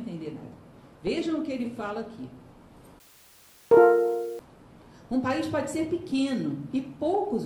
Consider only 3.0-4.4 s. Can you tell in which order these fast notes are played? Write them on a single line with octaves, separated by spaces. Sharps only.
A#4 A4 F4